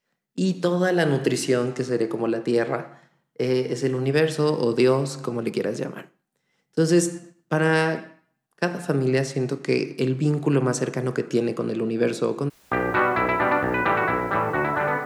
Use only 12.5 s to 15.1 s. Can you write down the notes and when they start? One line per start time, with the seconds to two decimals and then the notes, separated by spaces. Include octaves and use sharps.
12.71 B1 G4
12.94 B2 G3 F#4
13.16 B1 E4
13.29 E4
13.40 B2 G3 D4
13.51 D4
13.63 B1
13.74 B4
13.86 A2 E3 G3 G4
13.97 F#4
14.08 B1 E4
14.31 A2 E3 G3
14.53 D2 F#4
14.65 E4
14.76 D3 G3 D4
14.88 B3